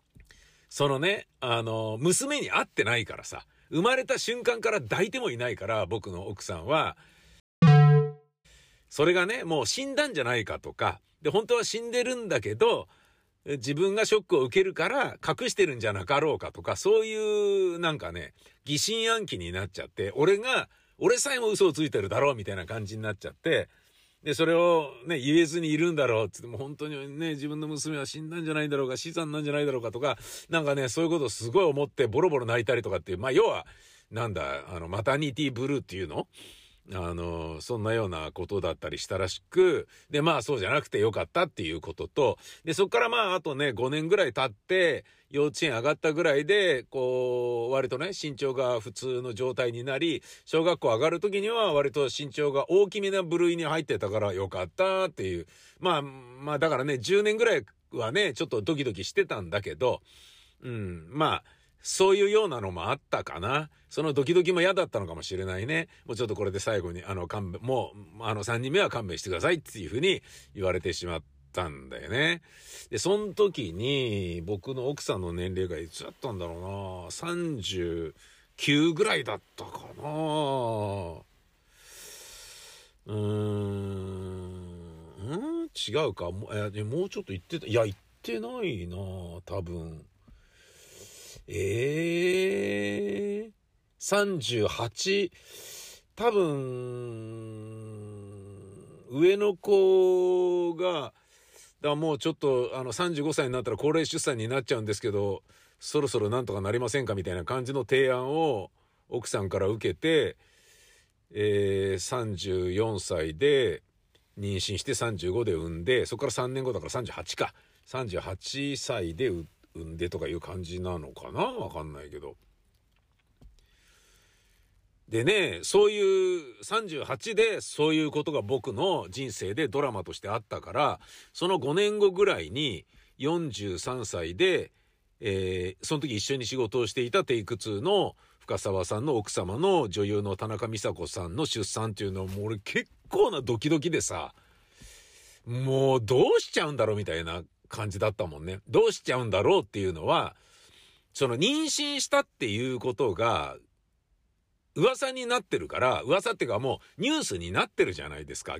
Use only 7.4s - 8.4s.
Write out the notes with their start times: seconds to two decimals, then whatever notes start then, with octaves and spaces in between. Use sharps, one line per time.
7.62 E3
7.67 D3